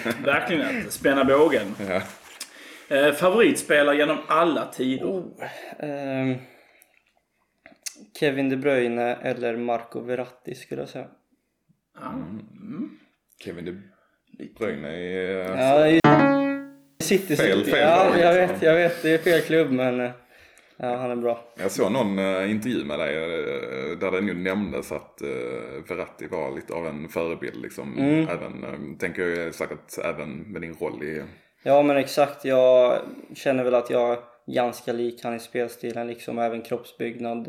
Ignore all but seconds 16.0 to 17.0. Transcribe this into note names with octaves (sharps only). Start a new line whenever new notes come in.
D3
D#4
C#4